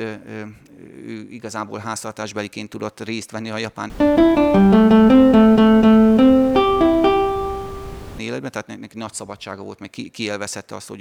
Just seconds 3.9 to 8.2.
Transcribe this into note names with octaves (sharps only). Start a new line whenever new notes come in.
D4
E4
D4
G3
A3
A3
C4
A3
A3
A3
C4
G4
E4
G4